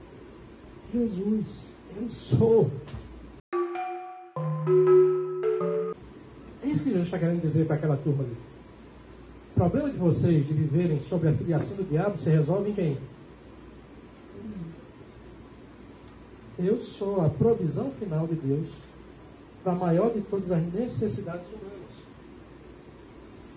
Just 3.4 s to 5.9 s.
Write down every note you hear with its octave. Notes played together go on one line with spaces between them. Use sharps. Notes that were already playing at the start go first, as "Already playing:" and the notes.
F4
F#5
D#3
F#4
F#4
A4
F3